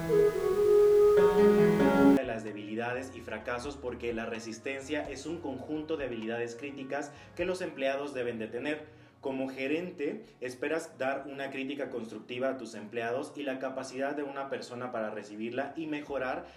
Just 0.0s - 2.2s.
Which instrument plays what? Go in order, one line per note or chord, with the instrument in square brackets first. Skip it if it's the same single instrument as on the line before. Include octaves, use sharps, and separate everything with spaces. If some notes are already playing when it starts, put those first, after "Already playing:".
Already playing: [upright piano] E3
[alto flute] A#4
G#4
F#4
G#4
[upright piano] F#3
G#3
E3
[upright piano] F#3 [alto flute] C#4
[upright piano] G#3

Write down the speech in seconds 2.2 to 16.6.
de las debilidades y fracasos porque la resistencia es un conjunto de habilidades críticas que los empleados deben de tener. Como gerente, esperas dar una crítica constructiva a tus empleados y la capacidad de una persona para recibirla y mejorar